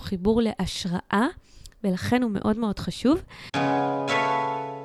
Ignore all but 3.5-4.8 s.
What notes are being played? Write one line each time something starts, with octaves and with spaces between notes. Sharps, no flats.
C#3 G#3 B3
A4 B4 C#5 E5 F5 G#5